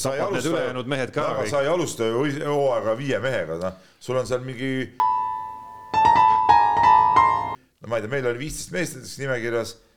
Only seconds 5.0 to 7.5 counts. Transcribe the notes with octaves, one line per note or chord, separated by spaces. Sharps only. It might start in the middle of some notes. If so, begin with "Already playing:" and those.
Already playing: A5 B5
A5
A#5
A5 B5
G#5 A#5
A#5
A5 B5
A#5 C6